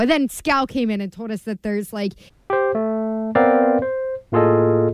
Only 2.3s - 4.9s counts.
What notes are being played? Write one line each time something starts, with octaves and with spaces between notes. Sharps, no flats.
G4 C5
A3
B3 C4 A#4 B4 D5 F5
C5
A2 A#3 F4 G#4 A4 D#5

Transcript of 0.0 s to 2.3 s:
And then Scal came in and told us that there's like